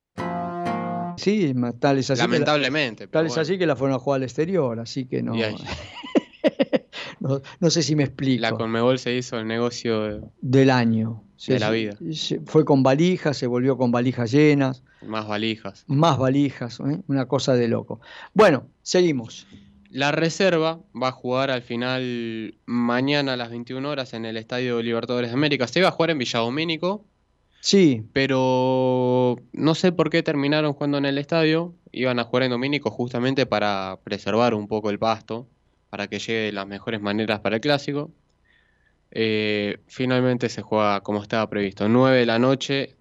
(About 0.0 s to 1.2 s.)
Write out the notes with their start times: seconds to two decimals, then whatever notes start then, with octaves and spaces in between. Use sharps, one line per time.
0.18 F#2 A#2 F3 B5
0.66 G#2 D#3 A#3